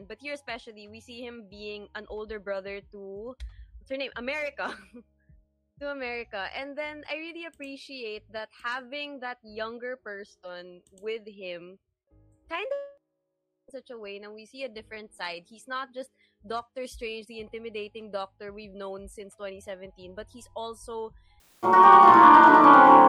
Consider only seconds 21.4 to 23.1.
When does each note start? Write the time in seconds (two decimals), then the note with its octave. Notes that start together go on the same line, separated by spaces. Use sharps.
21.63 A#2 F#3 A3
21.73 F#4
21.83 G4
21.93 F#4
22.03 A#2 F#3 A3 F4
22.14 E4
22.23 D4
22.34 D#4
22.43 D3 F#3 A3 E4
22.54 D4
22.64 C#4
22.74 C4
22.84 D3 F#3 A3